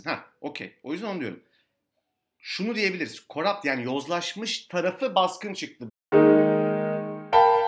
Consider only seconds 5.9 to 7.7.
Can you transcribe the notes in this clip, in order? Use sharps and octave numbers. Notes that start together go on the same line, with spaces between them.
D#3 G#3 A#3 D#4
A#4 F5 G5 A5 B5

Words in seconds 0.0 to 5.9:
Ha, okey. O yüzden onu diyorum. Şunu diyebiliriz. Corrupt yani yozlaşmış tarafı baskın çıktı.